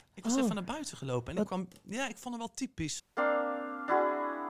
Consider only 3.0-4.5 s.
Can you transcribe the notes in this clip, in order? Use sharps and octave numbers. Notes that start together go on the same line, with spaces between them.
A#3 C4 D4 F5
D4 E4 F#4 G#4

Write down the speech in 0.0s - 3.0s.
Ik was Oh. even naar buiten gelopen. En ik kwam, ja, ik vond het wel typisch.